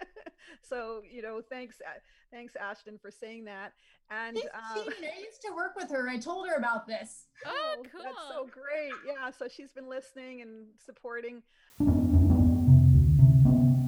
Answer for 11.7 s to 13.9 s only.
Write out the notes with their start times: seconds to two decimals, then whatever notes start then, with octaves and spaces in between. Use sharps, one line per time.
11.80 D4
11.87 F2 B3 C#4
12.13 F2 C#4
12.22 D4
12.29 B3 C#4
12.40 F2
12.67 C3
12.93 D2
13.19 C3
13.45 C3 B3 C#4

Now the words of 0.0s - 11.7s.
so you know, thanks, uh, thanks Ashton for saying that. And um, I used to work with her. I told her about this. Oh, cool. That's so great. Yeah, so she's been listening and supporting.